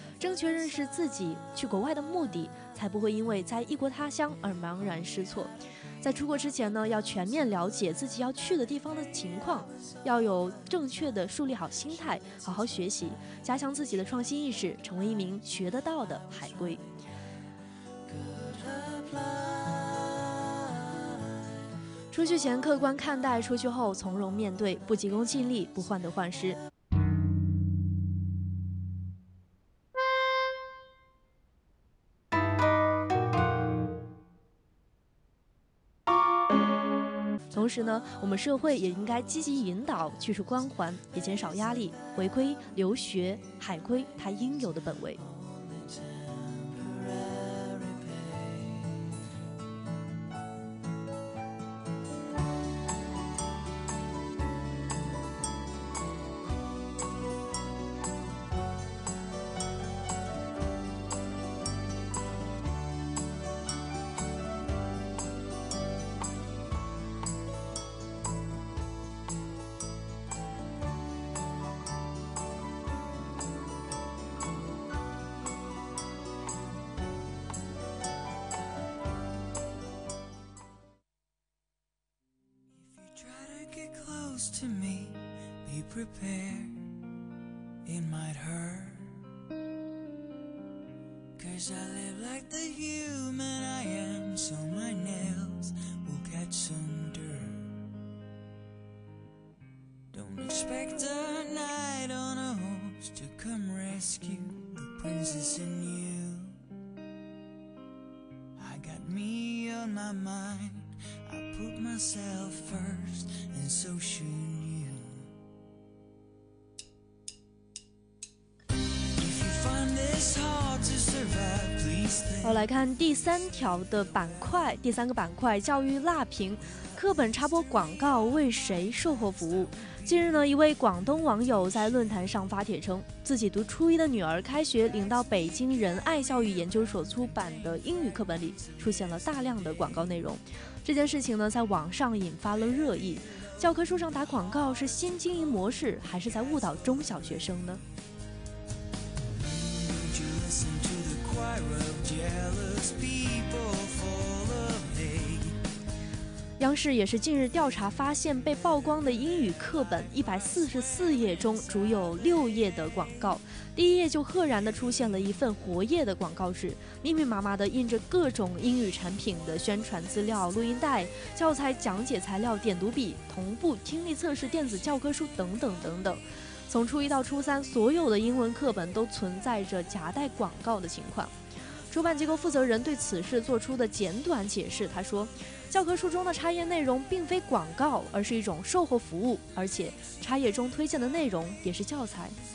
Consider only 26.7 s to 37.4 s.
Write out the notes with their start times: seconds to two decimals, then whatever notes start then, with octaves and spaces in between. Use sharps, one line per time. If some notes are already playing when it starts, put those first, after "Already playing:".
26.92 F#2 D3 D#3
29.97 C5
32.32 G2 D#4 E4 A5
32.59 D#4 B4 D#5 D6
33.10 A#2 F#4 G5
33.33 F2 D#4 F4 F#5
36.07 F4 A#5 C#6 D6
36.50 G#3 C#4